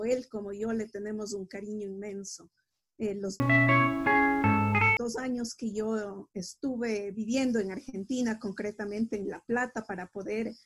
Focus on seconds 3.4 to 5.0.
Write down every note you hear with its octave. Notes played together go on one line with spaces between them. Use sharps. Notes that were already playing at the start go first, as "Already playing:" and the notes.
Already playing: B2 C#4
E5
E4 C#5
C#4 G#4
G#2 A4
G#4
A4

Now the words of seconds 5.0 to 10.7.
dos años que yo estuve viviendo en Argentina, concretamente en La Plata, para poder